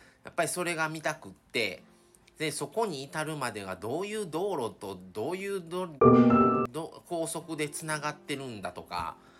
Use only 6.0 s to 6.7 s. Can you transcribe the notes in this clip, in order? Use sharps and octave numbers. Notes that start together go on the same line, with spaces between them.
B2 A#3 D6
E6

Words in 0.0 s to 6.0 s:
やっぱりそれが見たくって、で、そこに至るまでがどういう道路とどういう